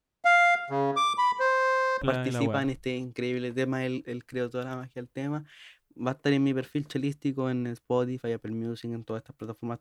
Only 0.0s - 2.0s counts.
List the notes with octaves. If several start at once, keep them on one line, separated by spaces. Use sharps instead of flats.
F5
C#3
D6
B5
C5